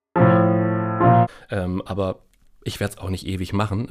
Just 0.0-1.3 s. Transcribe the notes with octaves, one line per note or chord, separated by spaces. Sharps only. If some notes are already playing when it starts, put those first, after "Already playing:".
A2 F3
A#2 F3 F4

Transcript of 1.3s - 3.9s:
ähm, aber ich werde es auch nicht ewig machen.